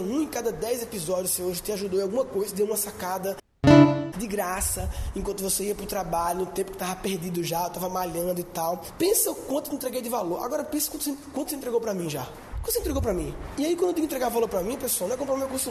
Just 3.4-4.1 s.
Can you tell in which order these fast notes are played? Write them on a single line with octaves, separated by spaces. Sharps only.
C#3 D4 E4